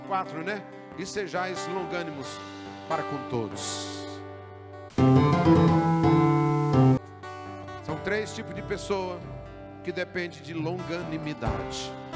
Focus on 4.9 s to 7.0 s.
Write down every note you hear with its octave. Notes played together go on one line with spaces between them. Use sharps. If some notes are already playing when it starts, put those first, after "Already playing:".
C3
D3
F3
E3
D3
E3
D3
C3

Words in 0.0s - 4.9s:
Quatro, né? E sejais longânimos para com todos.